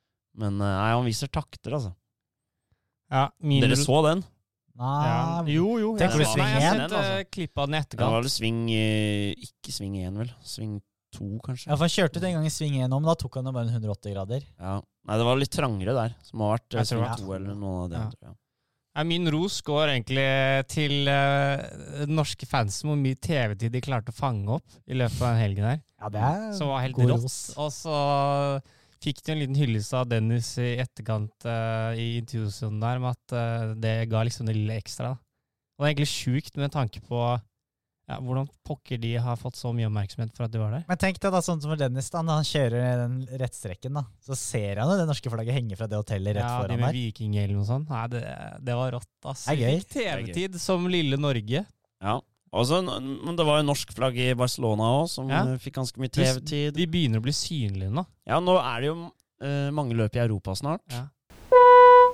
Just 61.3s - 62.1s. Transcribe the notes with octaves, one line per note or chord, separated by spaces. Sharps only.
B4